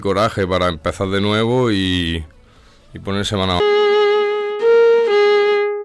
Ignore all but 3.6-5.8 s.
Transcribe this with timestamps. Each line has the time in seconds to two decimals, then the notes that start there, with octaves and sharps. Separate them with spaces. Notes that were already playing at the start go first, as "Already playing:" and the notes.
Already playing: G#4
4.62 A#4
5.10 G#4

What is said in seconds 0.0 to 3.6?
coraje para empezar de nuevo y, y ponerse mano